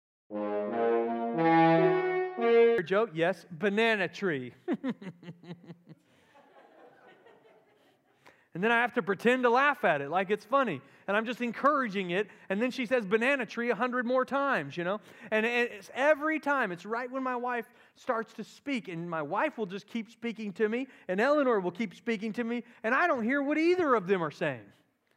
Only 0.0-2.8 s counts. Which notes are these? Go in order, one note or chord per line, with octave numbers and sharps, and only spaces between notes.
G#2
A#2
A#3
E3
F#4
A#3